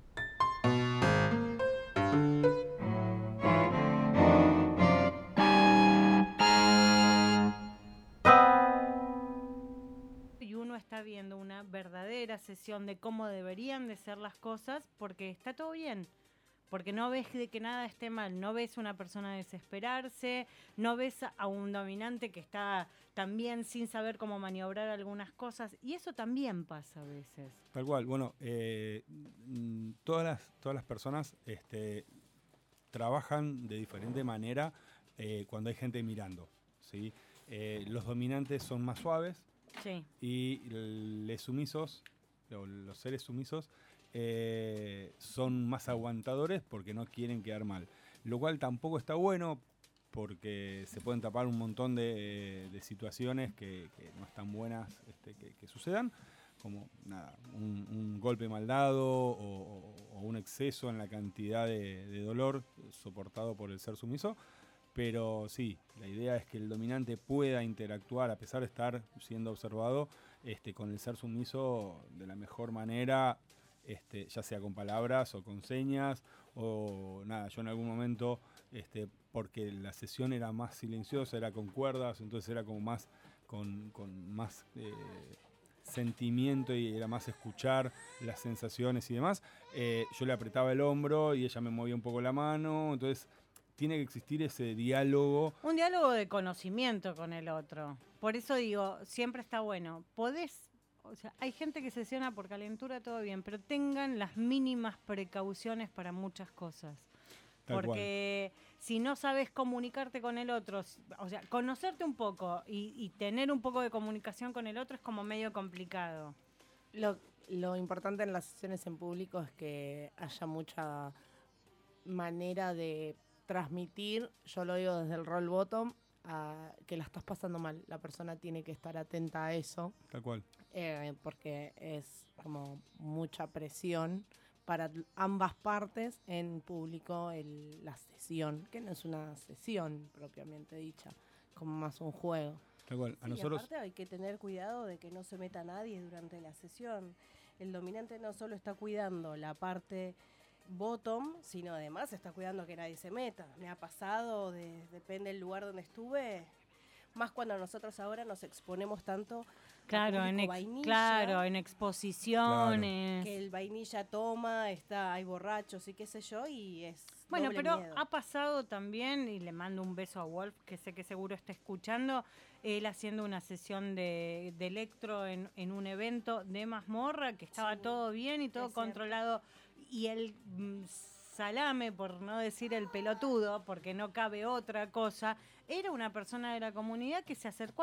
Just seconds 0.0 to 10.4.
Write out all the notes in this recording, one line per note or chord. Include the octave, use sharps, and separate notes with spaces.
A6
C6
B2
G#1
A#3
C5
G2
D3
B4
A2 F#3
G#2 E3 F4 C#5
D3 F3 A3 C4
F2 D#3 E3 D4 D#4 F#4
F#2 C3 F3 F4 D5 F5
G3 D#4 G4 G#5
G#2 G#4 A#5 F6
B3 C4 B4 D#5